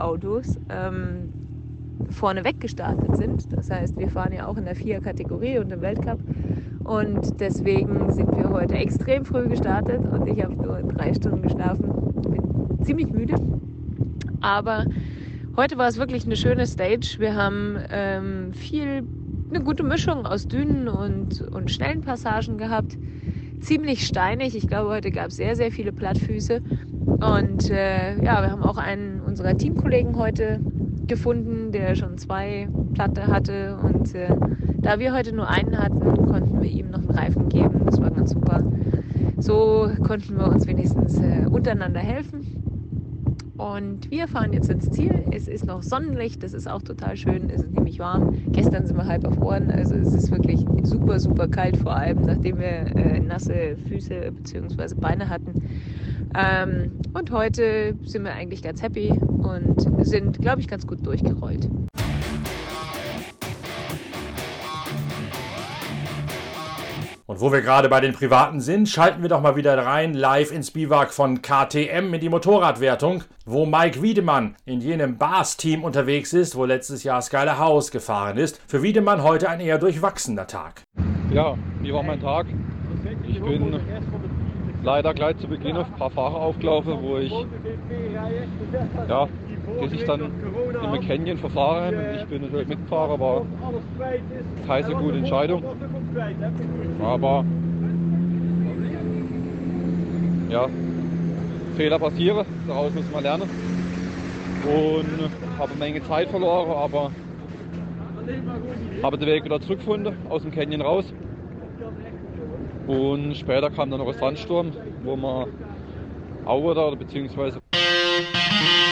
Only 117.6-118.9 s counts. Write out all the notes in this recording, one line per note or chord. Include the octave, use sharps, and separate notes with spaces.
F3
F3
G#3
D#3
F3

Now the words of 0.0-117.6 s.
Autos ähm, vorneweg gestartet sind. Das heißt, wir fahren ja auch in der Vier-Kategorie und im Weltcup. Und deswegen sind wir heute extrem früh gestartet und ich habe nur drei Stunden geschlafen. Bin ziemlich müde. Aber heute war es wirklich eine schöne Stage. Wir haben ähm, viel eine gute Mischung aus dünnen und, und schnellen Passagen gehabt. Ziemlich steinig. Ich glaube, heute gab es sehr, sehr viele Plattfüße. Und äh, ja, wir haben auch einen unserer Teamkollegen heute gefunden, der schon zwei Platte hatte. Und äh, da wir heute nur einen hatten, konnten wir ihm noch einen Reifen geben. Das war ganz super. So konnten wir uns wenigstens äh, untereinander helfen. Und wir fahren jetzt ins Ziel. Es ist noch Sonnenlicht, das ist auch total schön. Es ist nämlich warm. Gestern sind wir halb auf Ohren, also es ist wirklich super, super kalt, vor allem nachdem wir äh, nasse Füße bzw. Beine hatten. Ähm, und heute sind wir eigentlich ganz happy und sind, glaube ich, ganz gut durchgerollt. Und wo wir gerade bei den Privaten sind, schalten wir doch mal wieder rein live ins Biwak von KTM in die Motorradwertung, wo Mike Wiedemann in jenem Bars-Team unterwegs ist, wo letztes Jahr Skyler House gefahren ist. Für Wiedemann heute ein eher durchwachsener Tag. Ja, wie war mein Tag? Ich bin leider gleich zu Beginn auf ein paar Fahrer aufgelaufen, wo ich ja, die sich dann im Canyon verfahren. Ich bin natürlich Mitfahrer, war keine gute Entscheidung. Aber ja, Fehler passieren, daraus muss man lernen. Und habe eine Menge Zeit verloren, aber habe den Weg wieder zurückgefunden, aus dem Canyon raus. Und später kam dann noch ein Sandsturm, wo man auch wieder, beziehungsweise